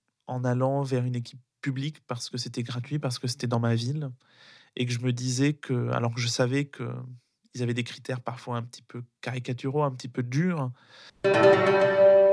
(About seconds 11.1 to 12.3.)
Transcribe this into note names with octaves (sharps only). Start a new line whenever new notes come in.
G3
A2 A3
G3
F#3
G3
G3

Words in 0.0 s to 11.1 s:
en allant vers une équipe publique parce que c'était gratuit, parce que c'était dans ma ville, et que je me disais que, alors que je savais qu'ils avaient des critères parfois un petit peu caricaturaux, un petit peu durs,